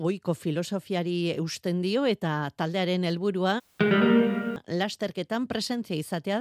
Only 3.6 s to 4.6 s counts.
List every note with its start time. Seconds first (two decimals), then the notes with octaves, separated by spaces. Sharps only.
3.81 G#3
3.91 G3
4.02 A#3